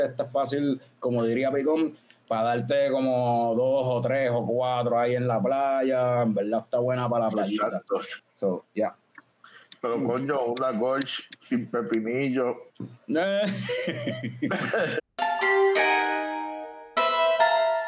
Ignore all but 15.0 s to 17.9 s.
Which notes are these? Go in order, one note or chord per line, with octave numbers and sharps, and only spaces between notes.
F5 A5
G4 C6
D#4 A#4 F#5 G#5
B4 C5 E5
F5 A5 A#5